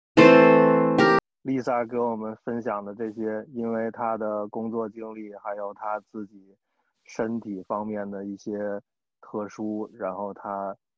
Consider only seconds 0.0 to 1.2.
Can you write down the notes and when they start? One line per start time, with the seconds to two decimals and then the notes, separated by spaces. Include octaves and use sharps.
0.17 E3 A3 C4 A4 C5
0.98 G4 A#4